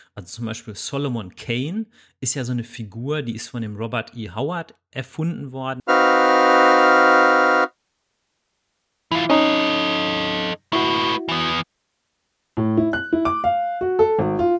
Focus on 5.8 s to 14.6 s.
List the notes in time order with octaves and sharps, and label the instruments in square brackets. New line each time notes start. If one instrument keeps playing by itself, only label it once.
[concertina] C4 D#4 F#4 B4 F5 F6
[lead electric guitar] E3 F4 [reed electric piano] E4
[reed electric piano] C#4 D#4 C#5 [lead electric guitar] A4 D#5
[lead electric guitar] A3 B4 [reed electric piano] E4 F#4
[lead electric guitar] E3 B3
[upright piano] A2
E4
F#6
E4
D6
F5
F#4
A4
G#1
F4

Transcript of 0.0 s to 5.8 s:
Also zum Beispiel Solomon Kane ist ja so eine Figur, die ist von dem Robert E. Howard erfunden worden.